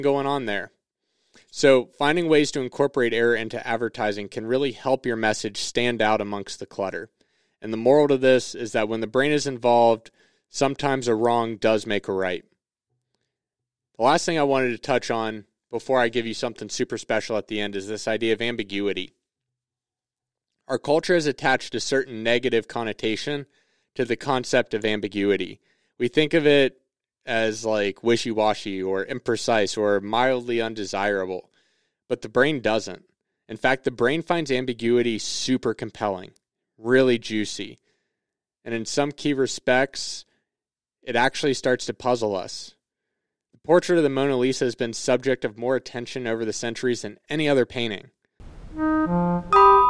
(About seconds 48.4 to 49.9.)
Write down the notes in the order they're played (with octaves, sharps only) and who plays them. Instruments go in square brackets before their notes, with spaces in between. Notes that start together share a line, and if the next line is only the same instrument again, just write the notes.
[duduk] D#4
F3
[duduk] G4 [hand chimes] B5 D#6